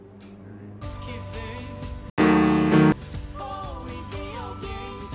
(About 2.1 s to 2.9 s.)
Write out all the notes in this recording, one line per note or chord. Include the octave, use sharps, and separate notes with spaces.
D#2 D#3 F#3 A3
D#3 F#3 A3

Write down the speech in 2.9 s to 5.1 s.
ou envia alguém,